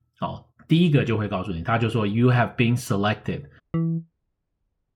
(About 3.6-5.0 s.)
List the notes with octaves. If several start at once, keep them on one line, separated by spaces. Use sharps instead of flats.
E3